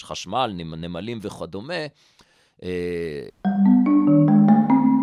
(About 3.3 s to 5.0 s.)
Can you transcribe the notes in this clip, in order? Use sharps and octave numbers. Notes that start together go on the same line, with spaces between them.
G3
B3
D4
D#3
G#3
A3
C4